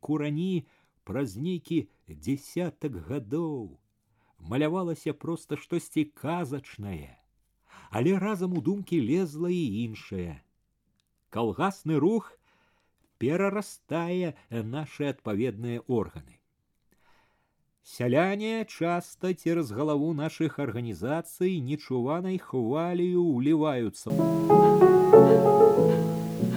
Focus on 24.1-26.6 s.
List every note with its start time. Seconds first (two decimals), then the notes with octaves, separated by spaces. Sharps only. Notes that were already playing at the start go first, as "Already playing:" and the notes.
Already playing: C#3 E3 G#3
24.19 E4
24.49 D#3 F#3 A3 G#4
24.81 F#4
25.13 C#3 F#3 A3 A4
25.29 A4
25.45 G#4
25.60 A4
25.76 A2 E3 A3 B4
26.39 B2 F#3 A3